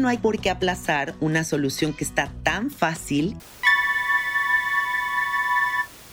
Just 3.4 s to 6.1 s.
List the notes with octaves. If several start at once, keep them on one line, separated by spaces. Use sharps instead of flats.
B5 C#6 A6